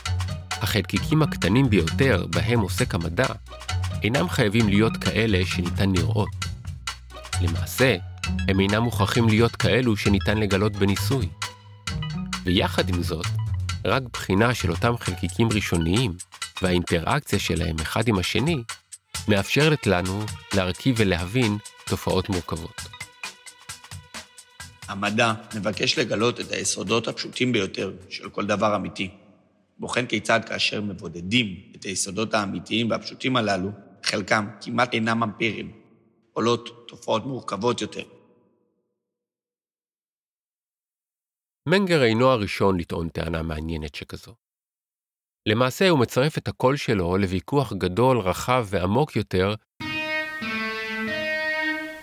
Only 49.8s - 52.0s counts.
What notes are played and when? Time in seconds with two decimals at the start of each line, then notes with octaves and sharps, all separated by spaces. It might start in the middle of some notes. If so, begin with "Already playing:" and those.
49.81 D#4
50.42 A3
51.07 D#4